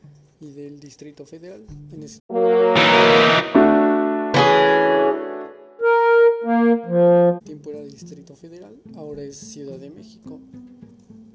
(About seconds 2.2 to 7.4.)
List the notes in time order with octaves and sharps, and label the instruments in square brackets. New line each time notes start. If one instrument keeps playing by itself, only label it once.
[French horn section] F#3 A#3
[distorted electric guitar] E3 D#4
[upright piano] A3 D4 F#4
[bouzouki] E3 C#4 G#4
[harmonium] A#4
A#3
F3